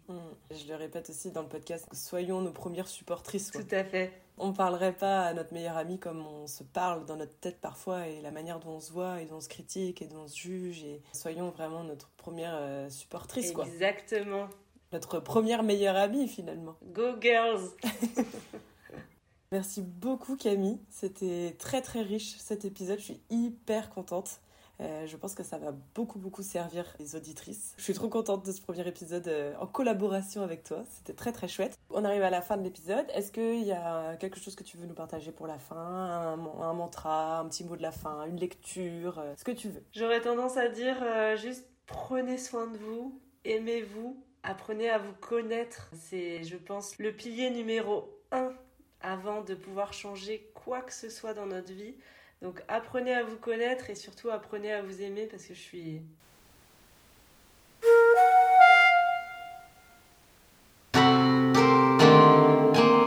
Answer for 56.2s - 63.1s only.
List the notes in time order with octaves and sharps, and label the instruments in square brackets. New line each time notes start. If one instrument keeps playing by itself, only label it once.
[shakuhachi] A#4
F#5
[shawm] F5
[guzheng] C3 F#4 A4 B5
G4 A4 A#4 C5
D3 D#3 A3 A#3 C4 F4
A#3 C4 G#5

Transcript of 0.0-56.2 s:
Mmh. Je le répète aussi dans le podcast, soyons nos premières supportrices. Tout à fait. On parlerait pas à notre meilleur ami comme on se parle dans notre tête parfois et la manière dont on se voit et dont on se critique et dont on se juge. Et soyons vraiment notre première euh, supportrice, quoi. Exactement. Notre première meilleure amie, finalement. Go girls Merci beaucoup Camille, c'était très très riche cet épisode, je suis hyper contente. Euh, je pense que ça va beaucoup beaucoup servir les auditrices. Je suis trop contente de ce premier épisode euh, en collaboration avec toi, c'était très très chouette. On arrive à la fin de l'épisode, est-ce qu'il y a quelque chose que tu veux nous partager pour la fin? Un, mantra, un petit mot de la fin, une lecture, euh, ce que tu veux J'aurais tendance à dire juste prenez soin de vous, aimez-vous, apprenez à vous connaître. C'est je pense le pilier numéro un avant de pouvoir changer quoi que ce soit dans notre vie. Donc apprenez à vous connaître et surtout apprenez à vous aimer parce que je suis